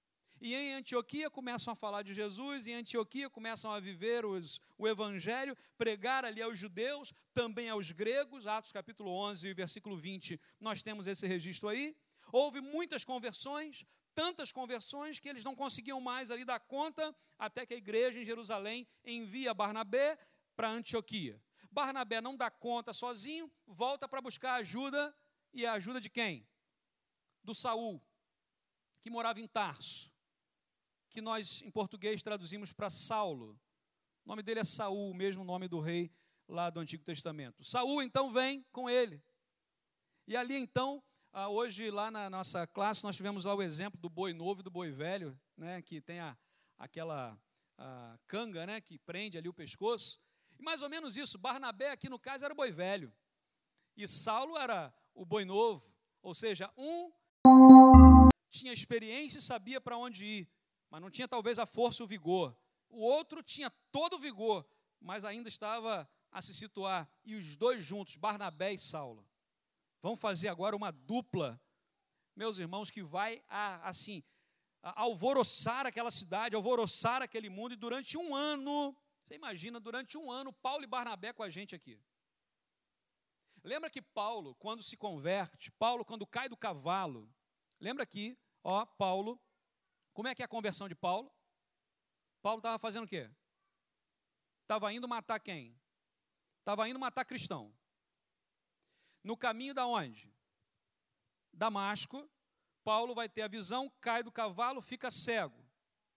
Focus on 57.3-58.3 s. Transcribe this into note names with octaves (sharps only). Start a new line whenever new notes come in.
C4
C4
D#2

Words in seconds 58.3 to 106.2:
tinha experiência e sabia para onde ir mas não tinha talvez a força e o vigor. O outro tinha todo o vigor, mas ainda estava a se situar. E os dois juntos, Barnabé e Saulo, vão fazer agora uma dupla, meus irmãos, que vai a, assim a alvoroçar aquela cidade, alvoroçar aquele mundo. E durante um ano, você imagina, durante um ano, Paulo e Barnabé com a gente aqui. Lembra que Paulo, quando se converte, Paulo, quando cai do cavalo, lembra que, ó, Paulo como é que é a conversão de Paulo? Paulo estava fazendo o quê? Estava indo matar quem? Estava indo matar cristão. No caminho da onde? Damasco, Paulo vai ter a visão, cai do cavalo, fica cego.